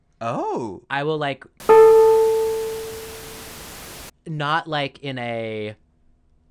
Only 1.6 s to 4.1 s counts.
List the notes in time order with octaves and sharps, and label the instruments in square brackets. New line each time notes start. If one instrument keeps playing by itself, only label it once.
[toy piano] A4 A5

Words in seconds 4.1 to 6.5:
not like in a